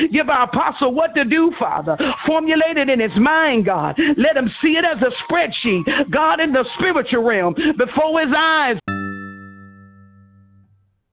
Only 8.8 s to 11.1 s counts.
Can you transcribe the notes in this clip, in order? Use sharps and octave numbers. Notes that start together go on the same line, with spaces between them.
G2 E6 A6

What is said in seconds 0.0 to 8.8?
Give our apostle what to do, Father. Formulate it in his mind, God. Let him see it as a spreadsheet, God, in the spiritual realm before his eyes,